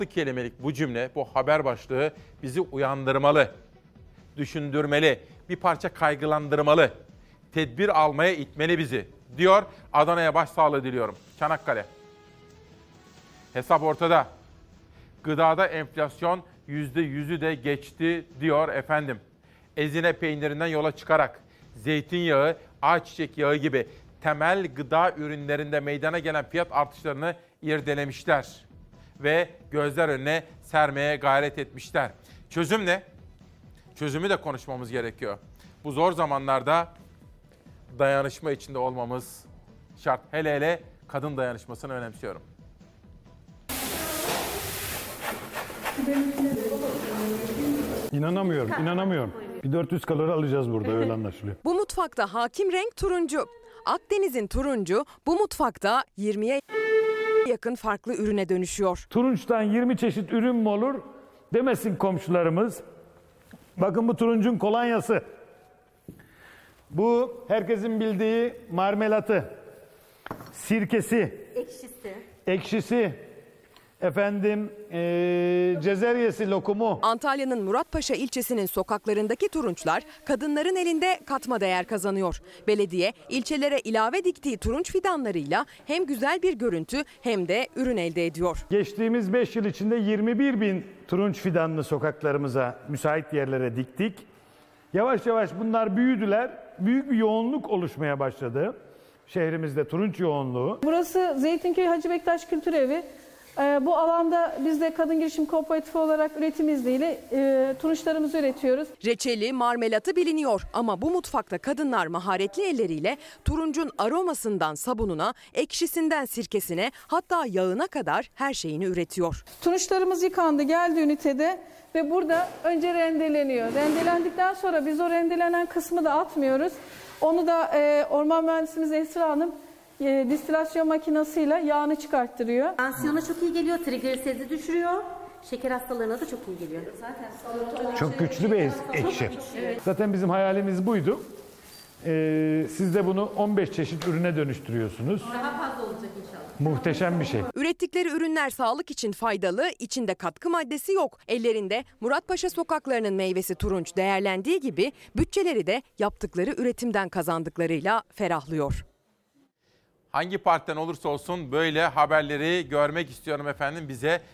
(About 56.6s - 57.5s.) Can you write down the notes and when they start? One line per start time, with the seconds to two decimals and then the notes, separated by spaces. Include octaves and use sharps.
56.70 A4
57.06 A4